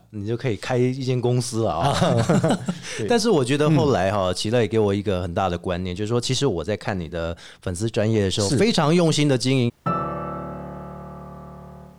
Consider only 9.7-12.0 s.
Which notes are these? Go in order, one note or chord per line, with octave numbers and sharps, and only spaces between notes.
D1 E3 D5 E6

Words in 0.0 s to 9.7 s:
你就可以开一间公司了啊。但是我觉得后来哈，齐乐也给我一个很大的观念，就是说，其实我在看你的粉丝专业的时候，非常用心的经营。